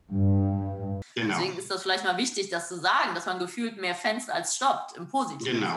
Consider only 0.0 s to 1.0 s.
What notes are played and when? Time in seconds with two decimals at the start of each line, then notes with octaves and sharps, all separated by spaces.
0.12 G2